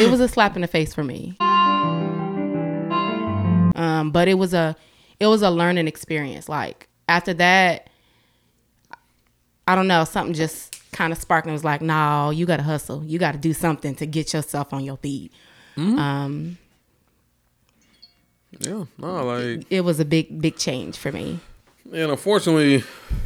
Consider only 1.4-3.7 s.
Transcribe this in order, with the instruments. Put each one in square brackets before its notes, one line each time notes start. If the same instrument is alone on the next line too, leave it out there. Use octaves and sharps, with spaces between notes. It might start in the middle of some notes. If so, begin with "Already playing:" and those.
Already playing: [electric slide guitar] G3 [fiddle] F4
[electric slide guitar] G4
D4
E3
G3
G4
D4
E3
G3
[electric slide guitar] E4 [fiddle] F4
[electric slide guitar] A3
G2
F3